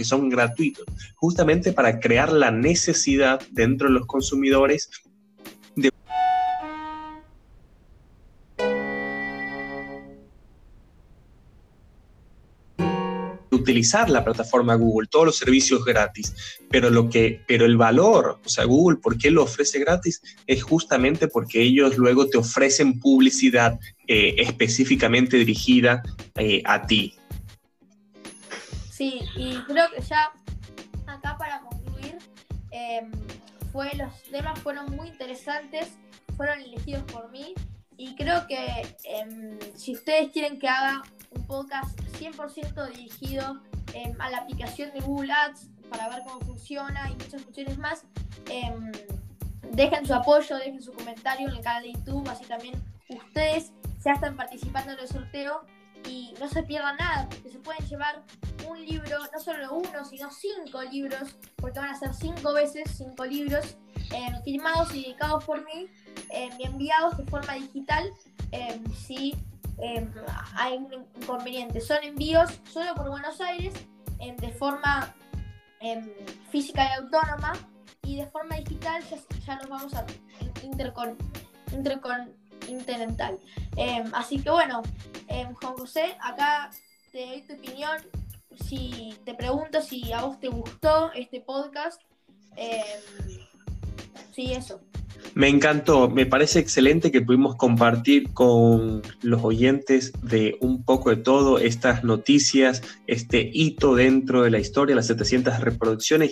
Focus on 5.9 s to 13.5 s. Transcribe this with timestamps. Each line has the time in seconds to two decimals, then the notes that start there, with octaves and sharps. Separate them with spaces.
6.09 F#5 A5
6.61 D#4
8.59 C#3 G#3 G4 B4
12.79 F#3 G4 A#4 B4 C#5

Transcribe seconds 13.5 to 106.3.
utilizar la plataforma Google, todos los servicios gratis, pero lo que, pero el valor, o sea, Google, ¿por qué lo ofrece gratis? Es justamente porque ellos luego te ofrecen publicidad eh, específicamente dirigida eh, a ti. Sí, y creo que ya acá para concluir, em, fue, los temas fueron muy interesantes, fueron elegidos por mí y creo que em, si ustedes quieren que haga un podcast 100% dirigido em, a la aplicación de Google Ads para ver cómo funciona y muchas funciones más. Em, dejen su apoyo, dejen su comentario en el canal de YouTube, así también ustedes ya están participando en el sorteo y no se pierdan nada, porque se pueden llevar un libro, no solo uno, sino cinco libros, porque van a ser cinco veces cinco libros em, firmados y dedicados por mí y enviados de forma digital. si Em, hay un inconveniente. Son envíos solo por Buenos Aires em, de forma em, física y autónoma y de forma digital ya, nos vamos a intercon, intercontinental. así que bueno, Juan José, acá te doy tu opinión. Si te pregunto si a vos te gustó este podcast. Sí, eso. Me encantó, me parece excelente que pudimos compartir con los oyentes de un poco de todo estas noticias, este hito dentro de la historia, las 700 reproducciones